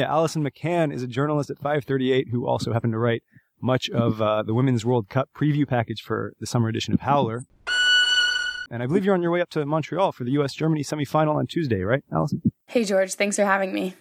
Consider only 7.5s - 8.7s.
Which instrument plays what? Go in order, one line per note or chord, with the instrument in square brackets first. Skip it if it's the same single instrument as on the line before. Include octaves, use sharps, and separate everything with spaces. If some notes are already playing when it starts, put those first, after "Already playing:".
[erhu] F#6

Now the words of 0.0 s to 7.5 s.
Allison McCann is a journalist at 538 who also happened to write much of uh, the Women's World Cup preview package for the summer edition of Howler.